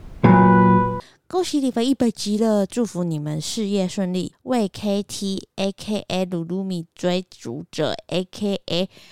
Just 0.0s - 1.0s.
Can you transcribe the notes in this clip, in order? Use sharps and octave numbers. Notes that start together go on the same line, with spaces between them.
A#2 F#3 B4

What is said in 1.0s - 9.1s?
恭喜你们一百集了，祝福你们事业顺利。为 KT AKA 鲁鲁米追逐者 AKA